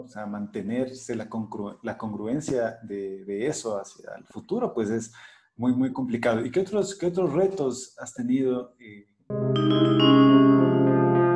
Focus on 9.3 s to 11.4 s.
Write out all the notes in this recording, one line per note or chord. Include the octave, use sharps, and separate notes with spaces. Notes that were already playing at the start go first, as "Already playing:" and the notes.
Already playing: C3 G#3
C3
D#4
G#3 E4
D#4
G#3 C#4
C3
F3
F3
F3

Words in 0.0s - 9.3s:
O sea, mantenerse la, la congruencia de, de, eso hacia el futuro, pues es muy, muy complicado. ¿Y qué otros, qué otros retos has tenido eh,